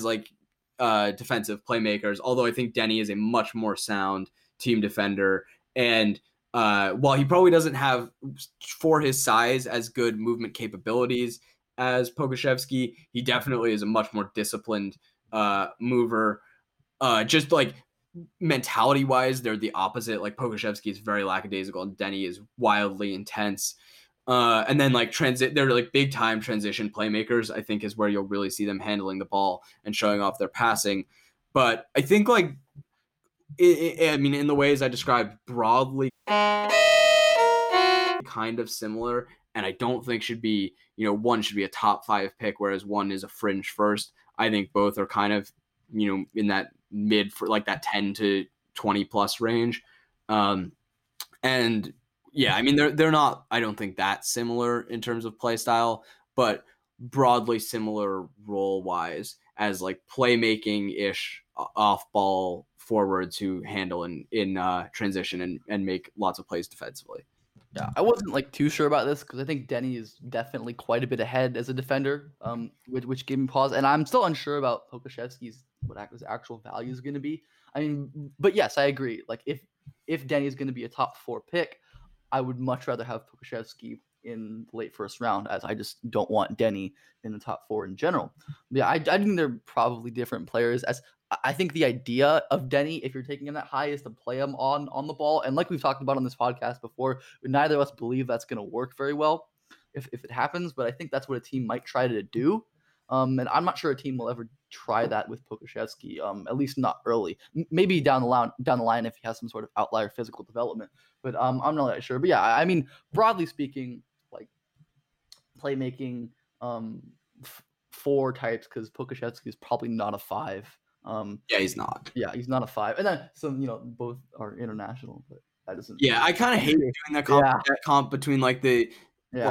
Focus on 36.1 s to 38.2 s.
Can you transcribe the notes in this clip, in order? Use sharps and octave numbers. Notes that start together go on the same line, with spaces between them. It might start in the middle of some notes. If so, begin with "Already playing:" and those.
G#3
D#5 E5
A#4
F4 F#4